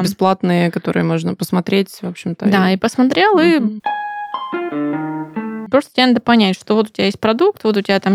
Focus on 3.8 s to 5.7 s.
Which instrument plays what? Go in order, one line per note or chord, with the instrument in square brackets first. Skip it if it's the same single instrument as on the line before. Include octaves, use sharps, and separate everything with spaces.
[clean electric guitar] G#5
C6
F4
D3
D#3
A3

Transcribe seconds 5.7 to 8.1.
и просто тебе надо понять, что вот у тебя есть продукт, вот у тебя там